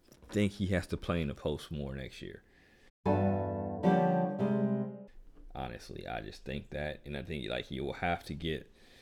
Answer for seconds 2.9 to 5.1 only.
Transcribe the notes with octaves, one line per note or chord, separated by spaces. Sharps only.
E2 G2 F#4 A4 G#5
D3 F3 G3 A#3 C#4 G4
C3 G3 G#3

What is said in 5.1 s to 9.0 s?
Honestly, I just think that, and I think like he will have to get